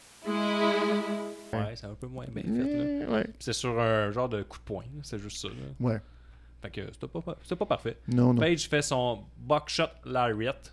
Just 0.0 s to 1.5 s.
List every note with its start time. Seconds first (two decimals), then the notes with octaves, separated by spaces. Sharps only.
0.24 G#3 E4